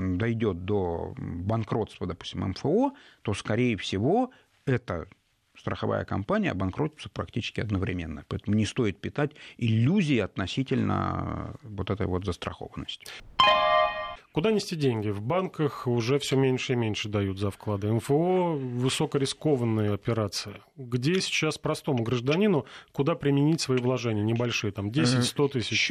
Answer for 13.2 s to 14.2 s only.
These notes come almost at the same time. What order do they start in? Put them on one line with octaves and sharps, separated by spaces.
C6 G#5 D#5 F5 D6